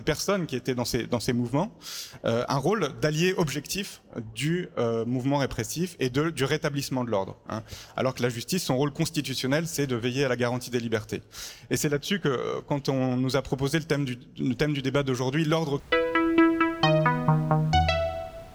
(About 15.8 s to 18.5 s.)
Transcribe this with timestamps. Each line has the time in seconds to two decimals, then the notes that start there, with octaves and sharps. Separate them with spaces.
15.92 E4 B4
16.15 E4
16.38 E4
16.60 E4
16.83 D#3 D#5
17.06 B3
17.28 D#3
17.51 D#3
17.73 E2 F#5
17.88 E5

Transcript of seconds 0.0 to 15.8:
personnes qui étaient dans ces, dans ces mouvements, euh, un rôle d'allié objectif du euh, mouvement répressif et de, du rétablissement de l'ordre. Hein. Alors que la justice, son rôle constitutionnel, c'est de veiller à la garantie des libertés. Et c'est là-dessus que, quand on nous a proposé le thème du, le thème du débat d'aujourd'hui, l'ordre